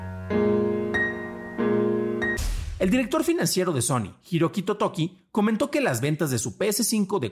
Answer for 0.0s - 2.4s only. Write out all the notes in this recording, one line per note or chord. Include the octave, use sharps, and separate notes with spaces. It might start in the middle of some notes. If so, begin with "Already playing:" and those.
Already playing: F#2
A#2 G#3
A#6
A#2 G#3
A#6